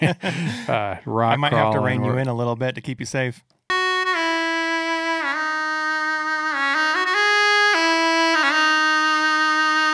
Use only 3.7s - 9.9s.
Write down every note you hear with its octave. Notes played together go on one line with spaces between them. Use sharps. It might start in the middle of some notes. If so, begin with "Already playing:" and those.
Already playing: F#4
F#4
E4
C#4
D#4
C#4
D#4
F#4
F#4
G#4
E4
D#4
C#4
D#4